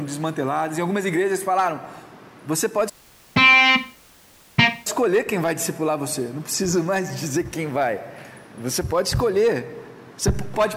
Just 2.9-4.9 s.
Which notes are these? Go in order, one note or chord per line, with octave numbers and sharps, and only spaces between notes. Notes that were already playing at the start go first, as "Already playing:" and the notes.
C4
A#3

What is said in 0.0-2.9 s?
desmanteladas, e algumas igrejas falaram: você pode